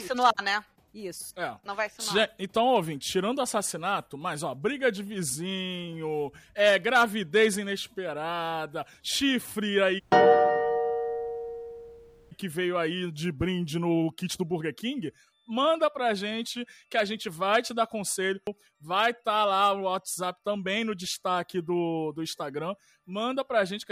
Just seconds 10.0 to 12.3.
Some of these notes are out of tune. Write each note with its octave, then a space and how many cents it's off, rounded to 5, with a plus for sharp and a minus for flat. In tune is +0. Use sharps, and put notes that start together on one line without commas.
A#4 +0 D5 +20 F#5 +0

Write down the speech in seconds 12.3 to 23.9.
que veio aí de brinde no kit do Burger King, manda pra gente que a gente vai te dar conselho, vai estar lá o WhatsApp também no destaque do, do Instagram, manda pra gente que